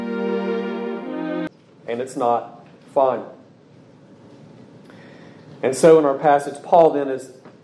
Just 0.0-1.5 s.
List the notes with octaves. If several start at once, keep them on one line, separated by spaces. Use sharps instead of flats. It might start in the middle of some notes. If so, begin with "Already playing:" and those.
Already playing: G3 A#3 F4 A#4
F3 C4 D#4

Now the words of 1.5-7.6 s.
and it's not final. And so, in our passage, Paul then is